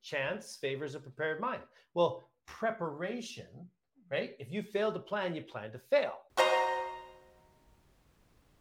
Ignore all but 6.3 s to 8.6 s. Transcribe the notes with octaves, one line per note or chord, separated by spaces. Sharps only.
F#4 C5 D#5 A#5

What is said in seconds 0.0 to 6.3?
Chance favors a prepared mind. Well, preparation, right? If you fail to plan, you plan to fail.